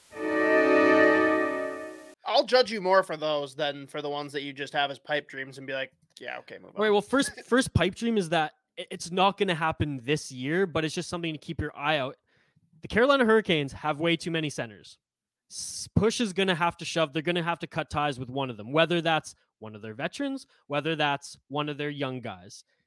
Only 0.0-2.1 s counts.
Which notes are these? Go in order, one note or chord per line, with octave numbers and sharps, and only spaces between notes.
C#4 D#4 F#4 A4 D5 D#5